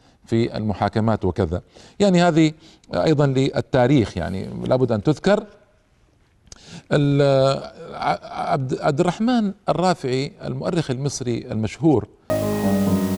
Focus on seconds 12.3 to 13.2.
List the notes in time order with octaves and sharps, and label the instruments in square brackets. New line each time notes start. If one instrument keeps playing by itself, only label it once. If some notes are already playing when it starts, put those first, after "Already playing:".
Already playing: [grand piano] G#1 D#5
G#3
G2
F#2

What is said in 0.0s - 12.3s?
في المحاكمات وكذا. يعني هذه أيضا للتاريخ يعني لابد أن تذكر. عبد الرحمن الرافعي المؤرخ المصري المشهور